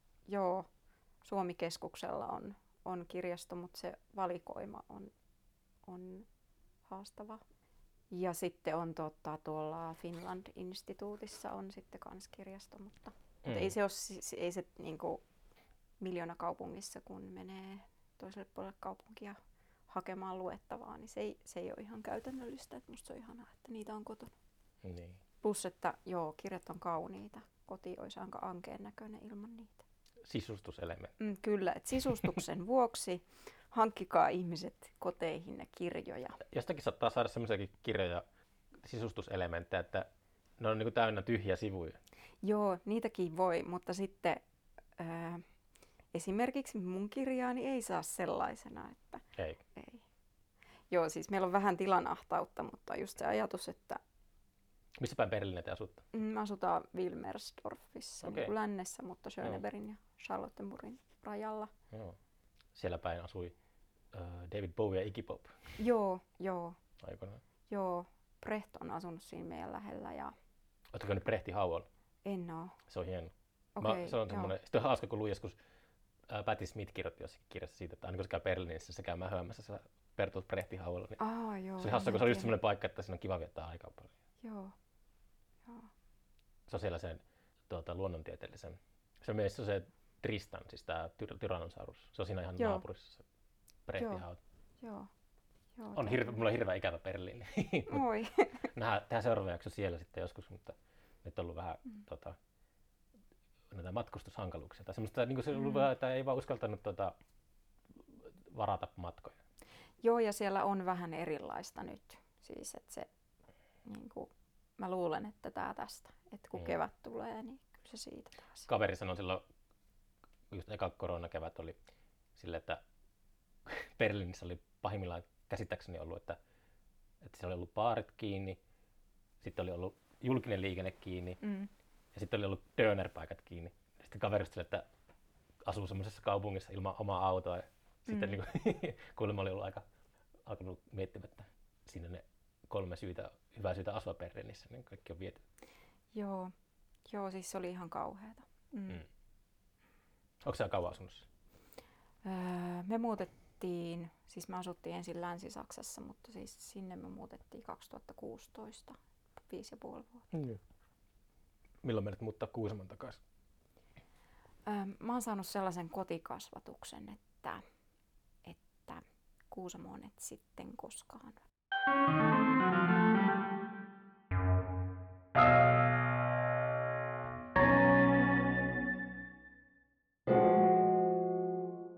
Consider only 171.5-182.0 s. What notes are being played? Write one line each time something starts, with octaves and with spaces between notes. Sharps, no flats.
G5
C#4
D#3
A3
C4
F#3
F3
A3
G3
F#2
B1 F5 D#6 E6
B1 B2 B3 C#4 C#5 A#5 A6
F3 G#3 F#4